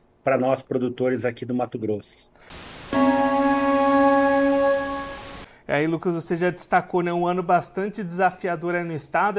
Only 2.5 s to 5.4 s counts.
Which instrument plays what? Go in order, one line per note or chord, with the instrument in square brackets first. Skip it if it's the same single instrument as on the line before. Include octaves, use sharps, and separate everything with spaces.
[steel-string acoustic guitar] C4 E5 A#5 [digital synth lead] C#4 [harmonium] C#5 [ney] G#5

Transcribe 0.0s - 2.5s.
para nós produtores aqui do Mato Grosso.